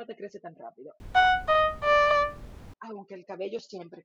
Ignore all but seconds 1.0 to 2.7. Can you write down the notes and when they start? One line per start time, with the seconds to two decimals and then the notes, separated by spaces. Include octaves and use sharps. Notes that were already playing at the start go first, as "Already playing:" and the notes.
1.15 F#5
1.48 D#5
1.83 D5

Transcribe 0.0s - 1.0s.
no te crece tan rápido,